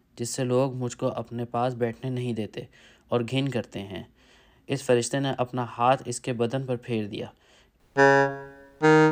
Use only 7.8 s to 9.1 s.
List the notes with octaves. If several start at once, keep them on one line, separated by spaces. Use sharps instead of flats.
C#3
D#3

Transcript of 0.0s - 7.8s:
جس سے لوگ مجھ کو اپنے پاس بیٹھنے نہیں دیتے اور گھن کرتے ہیں۔ اس فرشتے نے اپنا ہاتھ اس کے بدن پر پھیر دیا۔